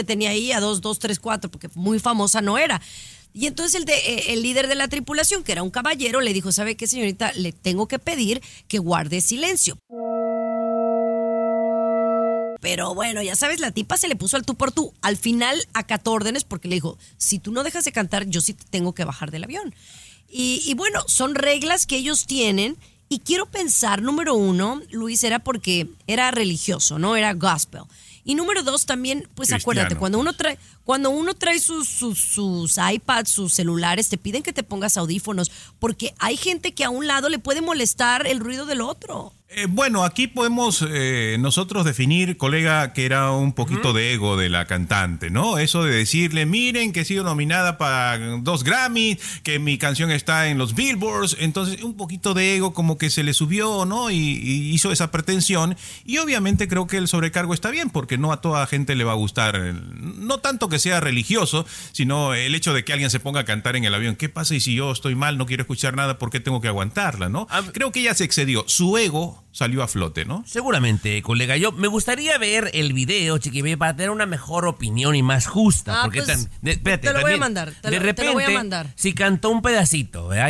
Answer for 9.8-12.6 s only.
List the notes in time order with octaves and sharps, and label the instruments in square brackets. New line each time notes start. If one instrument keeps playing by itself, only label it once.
[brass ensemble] A#3 E5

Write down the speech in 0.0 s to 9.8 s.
tenía ahí, a dos, dos, tres, cuatro, porque muy famosa no era. Y entonces el, de, eh, el líder de la tripulación, que era un caballero, le dijo, ¿sabe qué, señorita? Le tengo que pedir que guarde silencio.